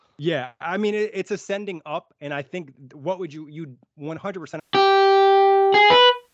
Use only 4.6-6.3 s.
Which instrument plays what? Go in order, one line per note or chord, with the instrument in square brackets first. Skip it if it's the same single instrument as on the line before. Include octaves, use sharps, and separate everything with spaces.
[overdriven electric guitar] G4
G#4
B4